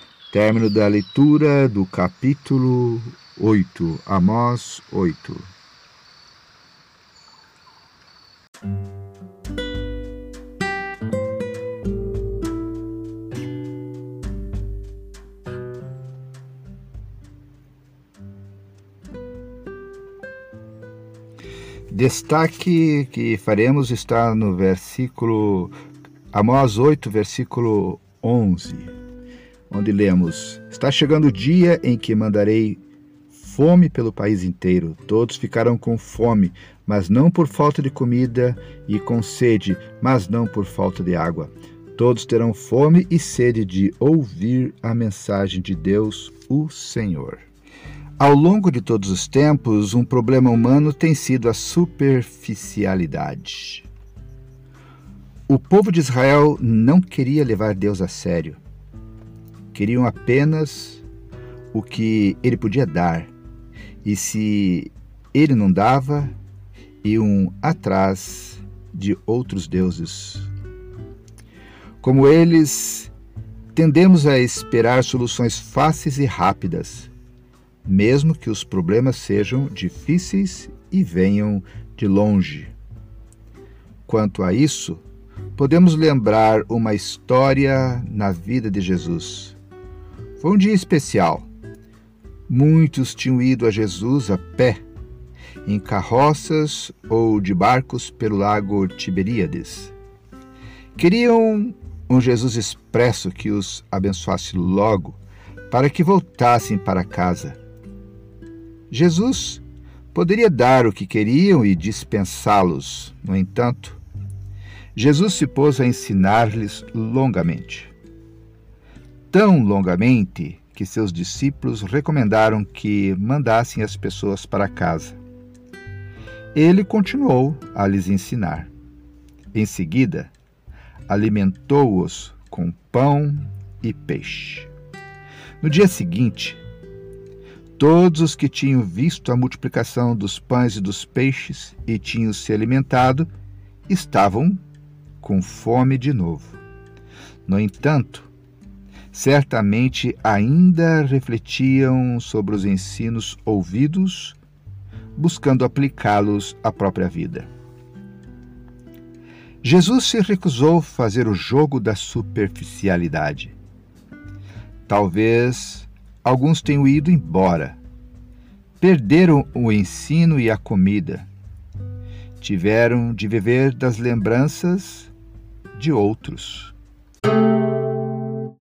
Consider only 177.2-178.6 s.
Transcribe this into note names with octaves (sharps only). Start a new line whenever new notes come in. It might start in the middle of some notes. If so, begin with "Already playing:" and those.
C3 A3 G#4